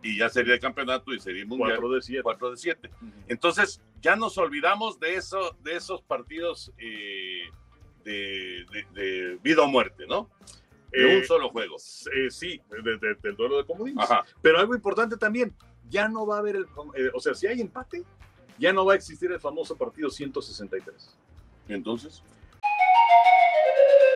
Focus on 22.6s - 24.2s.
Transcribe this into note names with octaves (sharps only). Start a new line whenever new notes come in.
G#5
F#5
A#5
F5
F#5
F5
D#5
C5
C#5
C#5
C5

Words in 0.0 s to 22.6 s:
y ya sería el campeonato y sería mundial. 4 de 7. 4 de 7. Entonces, ya nos olvidamos de, eso, de esos partidos eh, de, de- de vida o muerte, ¿no? De un solo juego. sí, de- de- del duelo de comodines. Ajá. Pero algo importante también, ya no va a haber el. eh, o sea, si hay empate, ya no va a existir el famoso partido 163. ¿Y entonces?